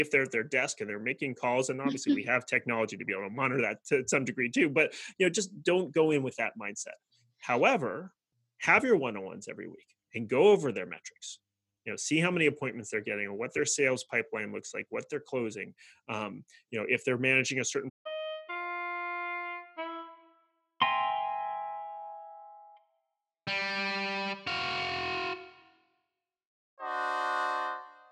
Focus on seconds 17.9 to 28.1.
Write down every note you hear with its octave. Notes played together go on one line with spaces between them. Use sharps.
D#5
F4
E4
E5 G5 G#5 A#5 C6
G3
F#4 F5
D4 F#4 C5 D#5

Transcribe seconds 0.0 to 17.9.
if they're at their desk and they're making calls. And obviously, we have technology to be able to monitor that to some degree too. But you know, just don't go in with that mindset. However, have your one-on-ones every week and go over their metrics you know see how many appointments they're getting or what their sales pipeline looks like what they're closing um, you know if they're managing a certain